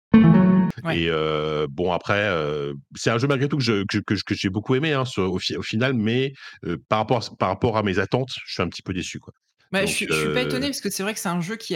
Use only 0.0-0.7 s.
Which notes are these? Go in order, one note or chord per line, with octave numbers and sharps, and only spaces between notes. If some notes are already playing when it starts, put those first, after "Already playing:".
A3
E3
F#3